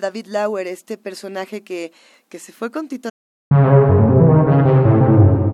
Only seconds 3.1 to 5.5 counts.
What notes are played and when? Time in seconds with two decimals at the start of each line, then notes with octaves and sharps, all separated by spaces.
3.51 C#3
3.64 C3
3.70 C#3
3.89 F#2
3.99 A2
4.09 C3
4.20 E3
4.28 D#3
4.47 C#3
4.65 C3
4.85 A2
5.01 C3
5.08 A2
5.15 G#2
5.22 F#2